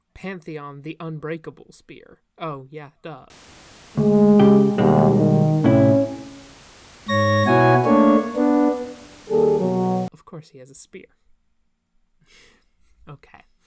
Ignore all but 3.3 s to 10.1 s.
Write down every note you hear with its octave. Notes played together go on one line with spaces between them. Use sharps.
D2 G#3
C#3 G4
D#2 B2 G3 G#3
D#3
A2 C3 C#4 E4
G#2 C#5 A#6
B2 E4 F#4 C#5 G#5
A3 A#3 D4 C#5
B3 D4
D#2 G3 A#3 G#4 A4
B2 F#3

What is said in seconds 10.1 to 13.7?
Of course he has a spear. Okay.